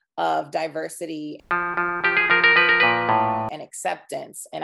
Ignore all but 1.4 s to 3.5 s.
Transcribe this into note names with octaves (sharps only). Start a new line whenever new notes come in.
F3
F3
F3 G4
G#4
F3 A#4
A#4
F3 B4
A#4
A#2 B4
A2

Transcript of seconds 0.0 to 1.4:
of diversity